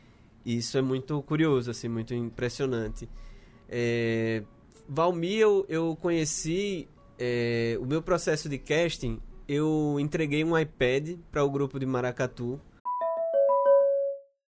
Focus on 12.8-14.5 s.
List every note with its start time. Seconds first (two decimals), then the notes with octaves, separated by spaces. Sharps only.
12.85 B5
13.01 E5
13.17 E5
13.34 C#5
13.49 B5
13.66 C#5
13.80 C#5